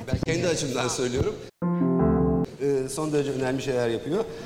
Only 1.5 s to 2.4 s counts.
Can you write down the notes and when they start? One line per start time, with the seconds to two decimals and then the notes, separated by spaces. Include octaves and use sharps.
1.62 F3
1.80 C3
1.99 D2
2.17 D2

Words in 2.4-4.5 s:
E, son derece önemli şeyler yapıyor.